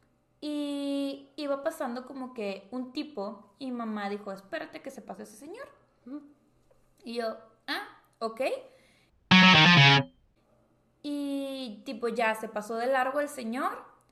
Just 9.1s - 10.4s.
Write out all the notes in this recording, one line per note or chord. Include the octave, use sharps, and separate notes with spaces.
F#3
F#3
D#3
F3
C#3